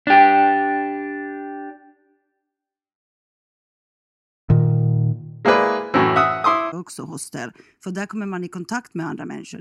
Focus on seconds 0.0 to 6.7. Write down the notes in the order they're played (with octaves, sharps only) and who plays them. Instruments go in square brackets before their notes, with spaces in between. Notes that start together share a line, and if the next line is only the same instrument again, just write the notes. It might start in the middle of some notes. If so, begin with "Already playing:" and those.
[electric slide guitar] D4 G4
[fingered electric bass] A#2 D#3
[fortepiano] G#3 A#3 E4 G#4 B4 D5
F#2 A2 E3
E5 F#5 D#6
E4 C6 D6 D#6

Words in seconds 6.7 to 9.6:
också hostel. För där kommer man i kontakt med andra människor.